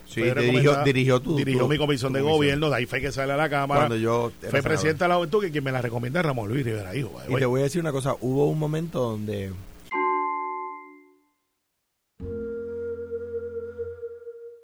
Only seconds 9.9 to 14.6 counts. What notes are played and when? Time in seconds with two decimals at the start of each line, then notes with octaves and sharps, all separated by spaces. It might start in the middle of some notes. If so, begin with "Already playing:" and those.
9.91 D4 F#4 A5 C6 C7
12.20 F2 A3 A#4